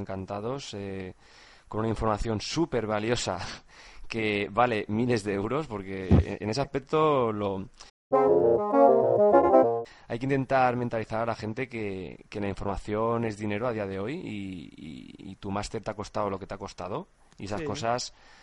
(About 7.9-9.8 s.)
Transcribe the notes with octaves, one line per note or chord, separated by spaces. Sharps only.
C#3 C4
F2
A#2
G#3
A#3 C#4
C3
A#2
G#3
E2 C#4 F4
C#4 F4
G3 C4 E4
A#2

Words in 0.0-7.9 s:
encantados, eh, con una información súper valiosa que vale miles de euros, porque en- en ese aspecto lo,